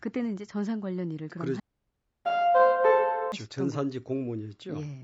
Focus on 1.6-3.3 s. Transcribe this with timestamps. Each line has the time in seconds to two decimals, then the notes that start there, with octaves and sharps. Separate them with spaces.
2.26 F5
2.55 C5
2.84 A4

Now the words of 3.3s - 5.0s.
하셨던 전산직 공무원이었죠. 예.